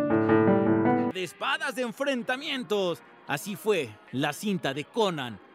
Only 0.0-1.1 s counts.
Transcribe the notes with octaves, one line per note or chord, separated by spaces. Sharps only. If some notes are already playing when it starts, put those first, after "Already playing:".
Already playing: D4
A2
A2
G3
A2
B3